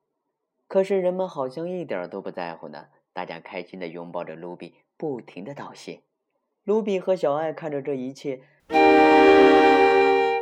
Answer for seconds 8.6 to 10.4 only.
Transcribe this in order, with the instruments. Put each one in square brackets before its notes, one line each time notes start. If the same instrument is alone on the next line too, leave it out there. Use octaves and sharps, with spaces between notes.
[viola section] C#4 G4 [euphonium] D#4 [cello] A#4 [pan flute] G5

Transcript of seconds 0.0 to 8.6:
可是人们好像一点都不在乎呢，大家开心的拥抱着卢比，不停的道谢。卢比和小爱看着这一切，